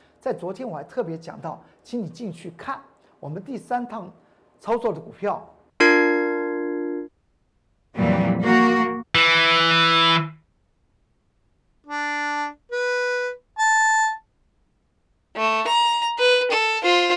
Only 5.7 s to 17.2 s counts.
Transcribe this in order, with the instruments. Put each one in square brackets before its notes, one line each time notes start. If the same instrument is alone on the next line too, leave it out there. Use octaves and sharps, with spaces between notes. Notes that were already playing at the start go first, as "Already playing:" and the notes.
[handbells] D4 F4 A#4 G#6 C7
[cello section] F2 A#2 E3 F#3 G3
A#3 F#4
[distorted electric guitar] E3
[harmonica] D4
B4
A5
[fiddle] A3
A#5
B4
A4
F4 C5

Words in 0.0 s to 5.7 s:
在昨天我还特别讲到，请你进去看我们第三趟操作的股票